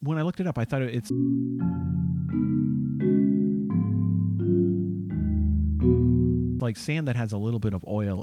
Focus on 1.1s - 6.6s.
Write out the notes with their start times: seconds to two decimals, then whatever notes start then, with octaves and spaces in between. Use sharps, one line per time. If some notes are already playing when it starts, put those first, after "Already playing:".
Already playing: B2 A#3 C#4 F#4
1.59 F2 C#3 F3
2.29 C#3 G#3 B3 D#4
3.00 D#3 G#3 C#4 F#4
3.70 G#2 F3 B3
4.40 D#3 F#3 C#4 F4
5.10 D#2 D#3 G#3 D#4
5.80 A#2 F3 B3 F#4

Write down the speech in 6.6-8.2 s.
like sand that has a little bit of oil